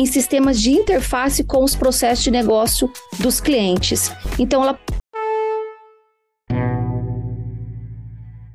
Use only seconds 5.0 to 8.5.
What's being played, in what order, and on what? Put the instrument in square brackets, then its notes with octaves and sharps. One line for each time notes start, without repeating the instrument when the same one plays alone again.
[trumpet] A4
[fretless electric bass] A1 B2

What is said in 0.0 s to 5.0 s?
sistemas de interface com os processos de negócio dos clientes. Então, ela